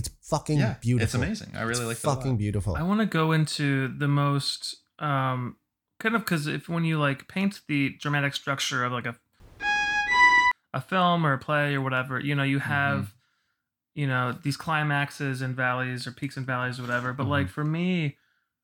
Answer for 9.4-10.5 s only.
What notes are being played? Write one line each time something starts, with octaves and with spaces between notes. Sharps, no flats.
G#5
B5 B6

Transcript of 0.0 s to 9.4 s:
It's fucking yeah, beautiful. It's amazing. I really like It's it fucking beautiful. I want to go into the most um, kind of because if when you like paint the dramatic structure of like a,